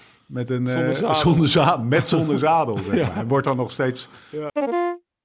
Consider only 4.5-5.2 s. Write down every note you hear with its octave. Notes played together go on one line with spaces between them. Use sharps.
D4
C#4
A#3
F4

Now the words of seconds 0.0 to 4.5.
met een Zonder eh, zadel. zonder za- met zonder zadel. Zeg maar. Ja. Hij wordt dan nog steeds Ja.